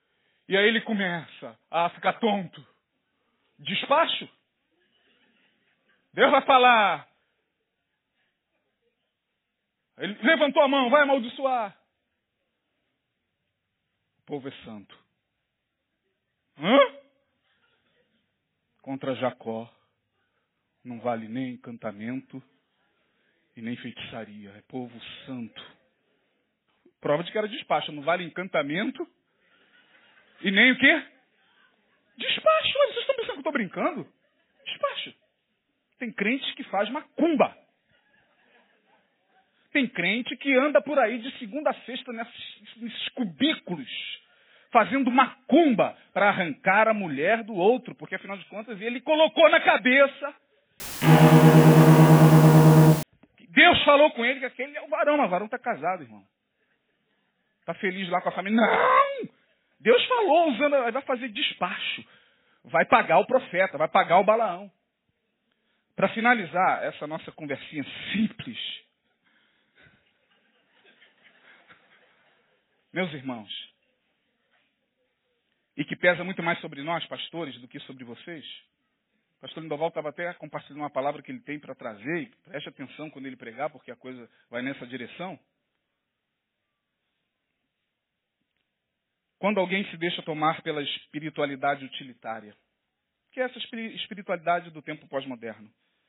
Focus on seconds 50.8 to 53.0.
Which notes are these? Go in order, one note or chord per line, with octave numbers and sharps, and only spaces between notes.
D#2 E3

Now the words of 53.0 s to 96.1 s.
Deus falou com ele que aquele é o varão, mas o varão está casado, irmão. Está feliz lá com a família. Não! Deus falou, usando, vai fazer despacho. Vai pagar o profeta, vai pagar o Balaão. Para finalizar essa nossa conversinha simples, meus irmãos, e que pesa muito mais sobre nós, pastores, do que sobre vocês, o pastor Lindoval estava até compartilhando uma palavra que ele tem para trazer, e preste atenção quando ele pregar, porque a coisa vai nessa direção. Quando alguém se deixa tomar pela espiritualidade utilitária, que é essa espiritualidade do tempo pós-moderno.